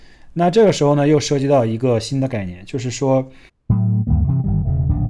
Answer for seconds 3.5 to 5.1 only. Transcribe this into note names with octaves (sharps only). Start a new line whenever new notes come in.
A2 F#3 A3
D2 G2 D#3 A#3
G2 C3 E3
G1 D#3 G3
E1 A#2 C#3
D1 A#1 C#3 D4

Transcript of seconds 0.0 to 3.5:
那这个时候呢，又涉及到一个新的概念，就是说